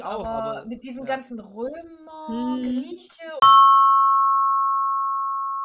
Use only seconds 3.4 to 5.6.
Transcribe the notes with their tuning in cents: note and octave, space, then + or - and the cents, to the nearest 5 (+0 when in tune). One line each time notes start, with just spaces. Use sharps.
C#6 -25 E6 +0